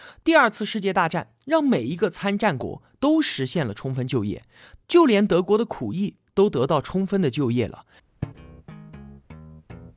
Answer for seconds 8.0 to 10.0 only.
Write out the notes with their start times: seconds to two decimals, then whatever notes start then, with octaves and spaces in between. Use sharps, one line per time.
8.22 A2 D3 C#4
8.34 B1 E2 D#3
8.68 D#3 G#3
8.93 C#2 G#3
9.30 D#2
9.69 A#1 E2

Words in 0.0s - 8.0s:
第二次世界大战让每一个参战国都实现了充分就业，就连德国的苦役。都得到充分的就业了，